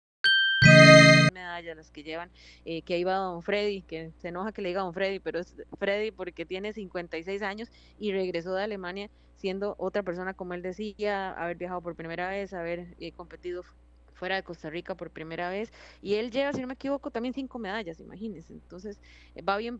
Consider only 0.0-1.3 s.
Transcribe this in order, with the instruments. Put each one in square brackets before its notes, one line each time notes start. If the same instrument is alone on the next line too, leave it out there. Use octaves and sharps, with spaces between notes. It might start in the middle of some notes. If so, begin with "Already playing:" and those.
[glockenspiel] G6 G7
[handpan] C#3 E3 A3 [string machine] D#5 C7 [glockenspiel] G6 B6 D#7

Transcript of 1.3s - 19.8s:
medallas las que llevan, eh, que ahí va don Freddy, que se enoja que le diga don Freddy, pero es Freddy porque tiene 56 años y regresó de Alemania siendo otra persona, como él decía, haber viajado por primera vez, haber eh, competido fuera de Costa Rica por primera vez y él lleva, si no me equivoco, también cinco medallas, imagínense. Entonces va bien